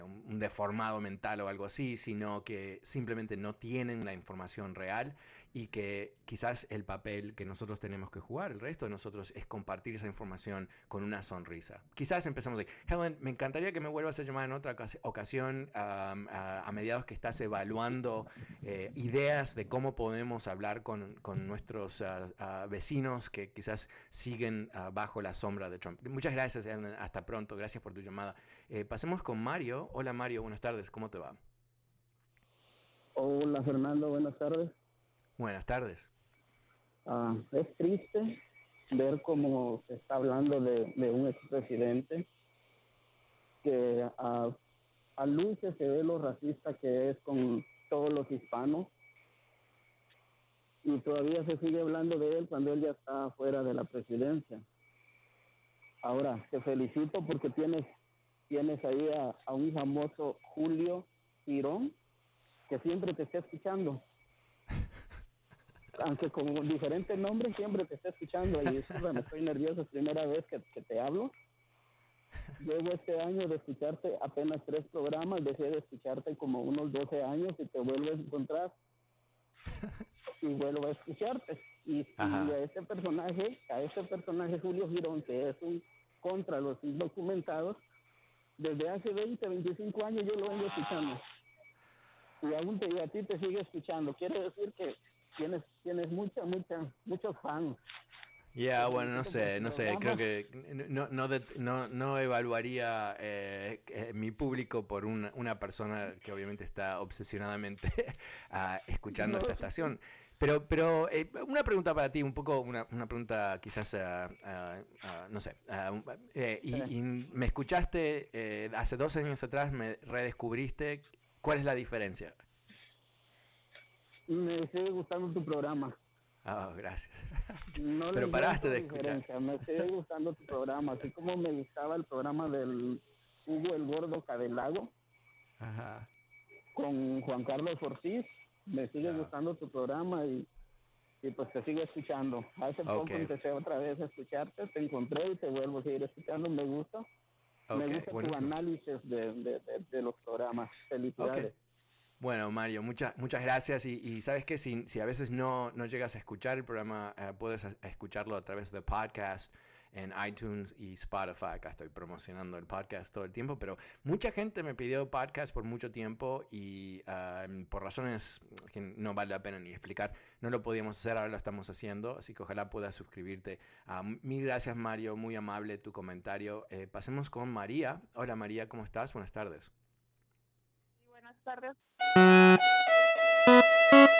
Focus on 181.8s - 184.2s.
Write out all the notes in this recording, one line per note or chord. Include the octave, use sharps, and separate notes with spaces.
F#5
F#3
G#5
F#5
E5
E5
B3
C#4